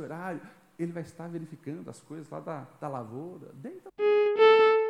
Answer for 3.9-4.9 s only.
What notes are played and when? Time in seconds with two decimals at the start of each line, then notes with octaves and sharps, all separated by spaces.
4.00 G#4
4.38 A4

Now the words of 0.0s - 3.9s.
horário ele vai estar verificando as coisas lá da, da lavoura, deita